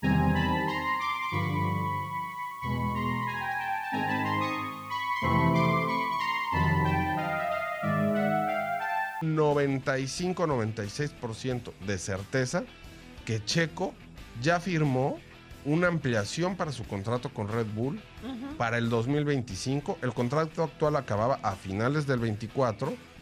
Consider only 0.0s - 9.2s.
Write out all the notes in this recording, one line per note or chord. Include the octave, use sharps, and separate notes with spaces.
E2 C3 D#3 G3 C4 G#5 A#5
A5 B5
A#5 C6
C6 D6
D6
G2 D3 F3 B5 C#6
E2 B2 G#3 B5 C#6
A#5 C6
B5
G#5 A#5
G5
G#5
G5 A5
A5
G#2 D#3 G#3 C4 G#5 A#5
A5 B5
A#5 C6
C#6 D#6
B5 C#6
C6
F2 C3 E3 A3 C4 B5 C#6
C6 D6
B5 C#6
C#6
A#5 C6
F2 C3 D#3 F#3 A5 B5
G5 A5
D#5 F5
E5
D#5 F5
D#5
G#2 D#3 G#3 D5 E5
E5 F#5
F5 G5
G5 A5